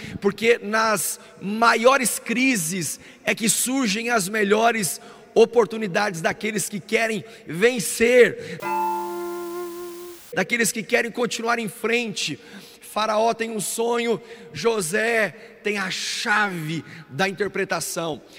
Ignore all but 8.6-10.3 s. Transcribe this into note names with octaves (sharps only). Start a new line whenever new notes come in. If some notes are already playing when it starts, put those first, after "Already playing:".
G3 F4 A5